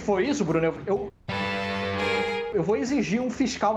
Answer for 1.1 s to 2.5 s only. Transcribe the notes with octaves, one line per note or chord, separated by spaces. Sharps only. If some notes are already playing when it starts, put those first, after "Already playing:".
G3 A4 B4
G#4 A#4